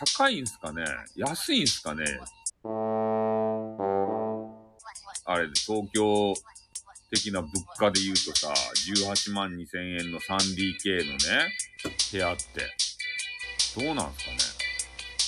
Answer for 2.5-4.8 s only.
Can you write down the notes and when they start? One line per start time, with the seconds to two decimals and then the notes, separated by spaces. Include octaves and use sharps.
2.66 A2
3.79 G2
4.07 A2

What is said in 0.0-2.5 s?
高いんすかね。安いんすかね。